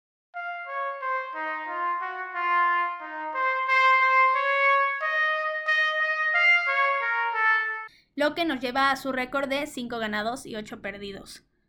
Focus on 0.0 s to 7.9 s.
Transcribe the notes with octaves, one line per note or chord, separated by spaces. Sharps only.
F5
C#5
C5
D#4
F4
F#4
F4
D#4
C5
C5
C5
C#5
D#5
D#5
D#5
F5
C#5
A#4
A4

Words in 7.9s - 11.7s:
lo que nos lleva a su récord de 5 ganados y 8 perdidos.